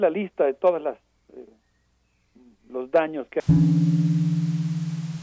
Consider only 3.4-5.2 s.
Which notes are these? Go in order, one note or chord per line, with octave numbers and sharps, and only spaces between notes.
D3 E3 C#4 D4